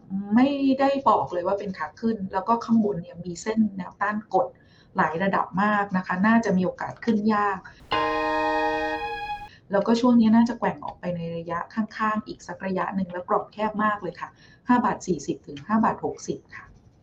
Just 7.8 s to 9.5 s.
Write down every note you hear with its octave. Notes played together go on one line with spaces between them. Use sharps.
D#4 A#4 G#5 A#5 C6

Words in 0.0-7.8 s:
ไม่ได้บอกเลยว่าเป็นขาขึ้น แล้วก็ข้างบนเนี่ยมีเส้นแนวต้านกดหลายระดับมากนะคะ น่าจะมีโอกาสขึ้นยาก